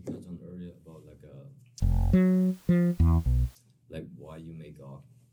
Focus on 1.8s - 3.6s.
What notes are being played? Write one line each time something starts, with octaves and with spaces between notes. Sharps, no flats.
F1
F#3
F3
E2
B1